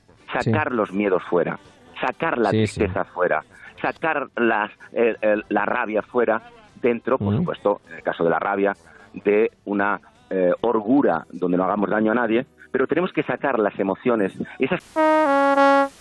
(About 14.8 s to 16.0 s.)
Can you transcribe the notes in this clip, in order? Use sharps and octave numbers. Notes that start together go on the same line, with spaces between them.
D#4
C#4
C#4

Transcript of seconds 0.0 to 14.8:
Sacar los miedos fuera, sacar la Sí, sí. tristeza fuera, sacar las, eh, la rabia fuera, dentro, por supuesto, en el caso de la rabia, de una eh, orgura donde no hagamos daño a nadie, pero tenemos que sacar las emociones, esas